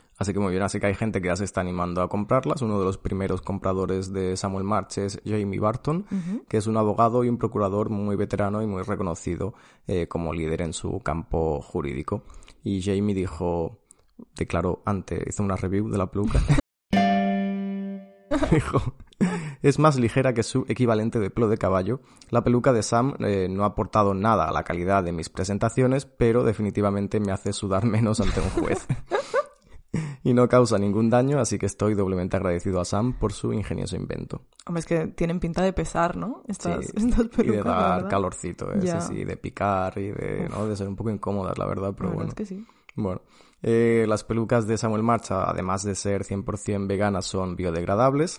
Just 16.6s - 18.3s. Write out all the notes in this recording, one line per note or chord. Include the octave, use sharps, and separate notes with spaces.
G3 D5 F5